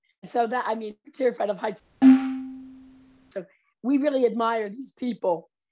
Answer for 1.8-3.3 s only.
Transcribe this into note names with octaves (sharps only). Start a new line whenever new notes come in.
C4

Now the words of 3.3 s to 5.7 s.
So we really admire these people